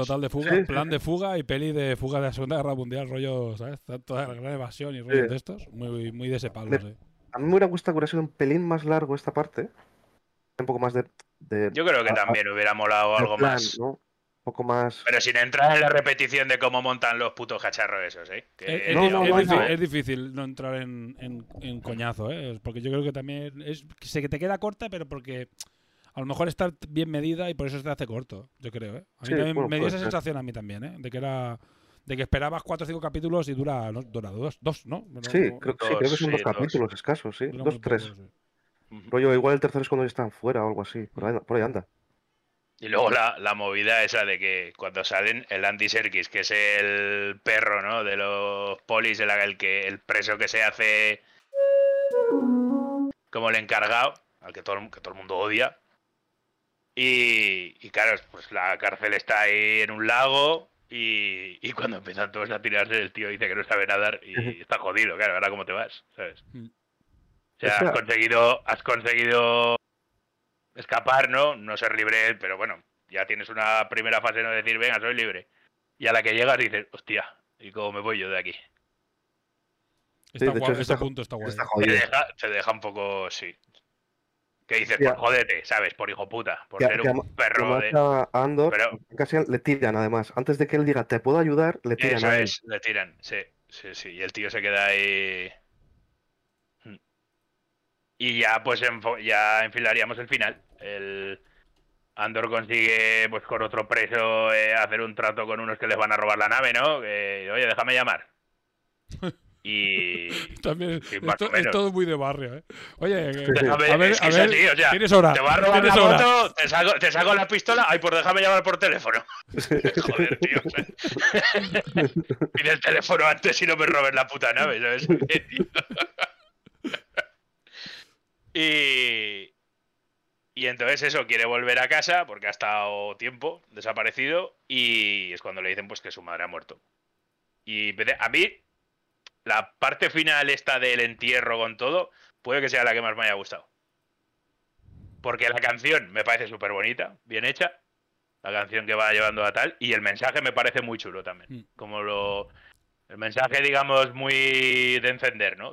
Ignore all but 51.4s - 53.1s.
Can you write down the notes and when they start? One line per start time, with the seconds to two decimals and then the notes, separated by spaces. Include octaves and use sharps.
51.54 C#5
52.12 B4
52.22 A#4
52.32 C#4
52.41 B3
52.70 C#4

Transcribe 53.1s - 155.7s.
como el encargado, al que todo, el- que todo el mundo odia. Y, y claro, pues la cárcel está ahí en un lago y, y cuando empiezan todos a tirarse, el tío dice que no sabe nadar y está jodido, claro, ahora cómo te vas, ¿sabes? Mm. O sea, O sea- has conseguido, has conseguido escapar, ¿no? No ser libre, pero bueno, ya tienes una primera fase no decir, venga, soy libre. Y a la que llegas dices, hostia, ¿y cómo me voy yo de aquí? Está de guay, ese está- punto está guay. Está jodido. deja, un poco, sí. Que dices, Ya. por jodete, ¿sabes? Por hijo puta, por Que- ser que un ama- perro de... a Andor, Pero- casi le tiran además. Antes de que él diga, te puedo ayudar, le tiran Eso a él. es, le tiran, sí, sí, sí. Y el tío se queda ahí. Mm. Y ya, pues, ya enfilaríamos el final. El Andor consigue, pues, con otro preso, eh, hacer un trato con unos que les van a robar la nave, ¿no? Oye, déjame llamar. Y. También Sí, más esto- o menos. es todo muy de barrio, ¿eh? Oye, que- Déjame, a ver, es que a es ver, así, o sea, tienes hora, te va a robar la hora. moto, te saco, te saco la pistola, ay, pues déjame llamar por teléfono. Joder, tío. Pide el teléfono antes y no me robes la puta nave, ¿sabes? y, Y entonces eso, quiere volver a casa porque ha estado tiempo desaparecido y es cuando le dicen pues que su madre ha muerto. Y a mí, la parte final esta del entierro con todo, puede que sea la que más me haya gustado. Porque la canción me parece súper bonita, bien hecha, la canción que va llevando a tal, y el mensaje me parece muy chulo también. Mm. Como lo... El mensaje, digamos, muy de encender, ¿no?